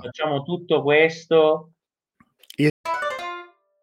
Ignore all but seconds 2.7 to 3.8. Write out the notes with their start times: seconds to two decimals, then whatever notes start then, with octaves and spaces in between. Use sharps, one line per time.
2.85 E4
2.94 F#5
3.02 D5
3.10 C5
3.19 F4